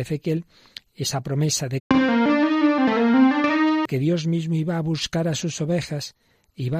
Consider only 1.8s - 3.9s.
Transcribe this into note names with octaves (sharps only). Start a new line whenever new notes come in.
C4
A#3
D4
D#4
D4
C4
A3
A#3
C4
D4
D4
D#4